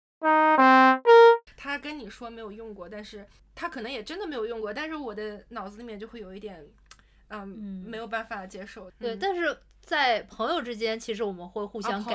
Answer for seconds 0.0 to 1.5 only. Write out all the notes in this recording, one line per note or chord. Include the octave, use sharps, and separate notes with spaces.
D#4
C4
A#4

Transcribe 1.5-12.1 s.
她跟你说没有用过，但是他可能也真的没有用过，但是我的脑子里面就会有一点，嗯，嗯没有办法接受。对，嗯但是在朋友之间，其实我们会互啊相给。